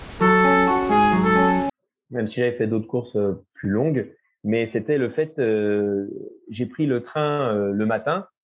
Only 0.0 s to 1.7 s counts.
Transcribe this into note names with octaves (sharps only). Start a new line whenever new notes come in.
F#3 A4
C#4
F#4
G#2 G#4
F#3
A4
C#4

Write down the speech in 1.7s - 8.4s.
même si j'avais fait d'autres courses plus longues. Mais c'était le fait, j'ai pris le train le matin